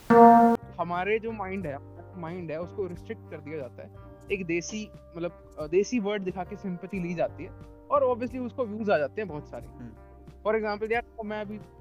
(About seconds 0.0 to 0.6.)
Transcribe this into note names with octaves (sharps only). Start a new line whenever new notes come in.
A#3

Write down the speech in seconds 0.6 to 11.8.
हमारे जो माइंड है माइंड है उसको रिस्ट्रिक्ट कर दिया जाता है। एक देसी मतलब देसी वर्ड दिखा के सिंपैथी ली जाती है। और ऑब्वियसली उसको व्यूज़ आ जाते हैं बहुत सारे। फॉर एग्जांपल यार तो मैं अभी